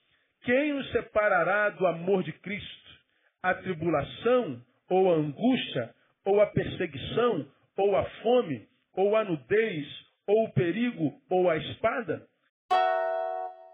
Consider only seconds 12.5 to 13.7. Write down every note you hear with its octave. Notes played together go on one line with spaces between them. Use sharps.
F#4 A#4 E5 A#5